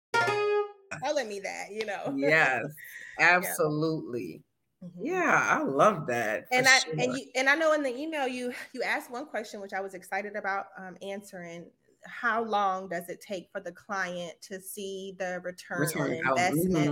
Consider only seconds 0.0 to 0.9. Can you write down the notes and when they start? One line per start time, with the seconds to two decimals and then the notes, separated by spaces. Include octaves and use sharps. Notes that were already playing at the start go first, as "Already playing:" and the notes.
0.14 A#4
0.21 F4
0.27 G#4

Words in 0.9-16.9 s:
just telling me that? You know? Yes, absolutely. yeah. Mm-hmm. yeah, I love that. And I sure. and you and I know in the email you you asked one question which I was excited about um, answering how long does it take for the client to see the return, return on investment